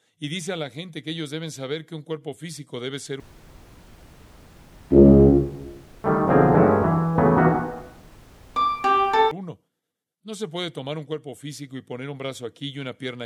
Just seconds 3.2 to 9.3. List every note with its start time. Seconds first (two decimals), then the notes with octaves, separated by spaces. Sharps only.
4.91 C#2
6.04 D#3 G3 A3
6.28 B1 D3 F3 C4 G#4 A#4
6.53 G2 F#3 G#3 A3 C#4 E4
6.84 E3
7.18 C#3 E3 F#3 A3 B3
7.37 D#3 E3 A#3 B3 F#4
8.56 D6
8.84 G4
9.13 A4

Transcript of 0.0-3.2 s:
y dice a la gente que ellos deben saber que un cuerpo físico debe ser